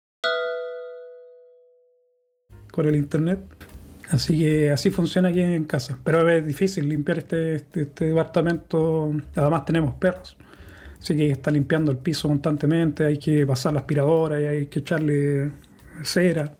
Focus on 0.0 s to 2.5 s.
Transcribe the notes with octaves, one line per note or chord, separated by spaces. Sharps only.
B4 E5 D#6 F6 F#6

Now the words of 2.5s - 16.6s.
con el internet. Así que así funciona aquí en casa. Pero es difícil limpiar este, este, este departamento. Además tenemos perros. Así que está limpiando el piso constantemente, hay que pasar la aspiradora y hay que echarle cera